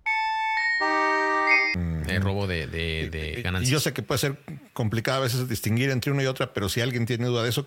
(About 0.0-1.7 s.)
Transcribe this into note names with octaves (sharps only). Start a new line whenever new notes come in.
A5 C#7
A#6
D#4 G4
C7 C#7 D#7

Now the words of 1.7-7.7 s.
Es robo de, de, de Y ganancias. yo sé que puede ser complicado a veces distinguir entre una y otra, pero si alguien tiene duda de eso,